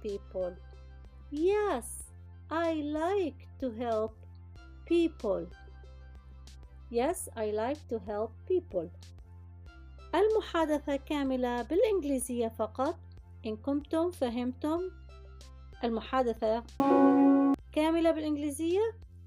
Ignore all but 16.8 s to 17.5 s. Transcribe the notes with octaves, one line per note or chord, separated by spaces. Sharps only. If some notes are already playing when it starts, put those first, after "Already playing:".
Already playing: C#4
F#4 B4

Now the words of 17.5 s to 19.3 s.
كاملة بالإنجليزية